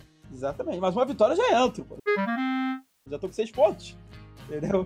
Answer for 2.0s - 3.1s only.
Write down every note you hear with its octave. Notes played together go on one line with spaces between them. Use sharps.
G#4
G3
A#3
C4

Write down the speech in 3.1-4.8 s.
Já tô com 6 pontos. Entendeu?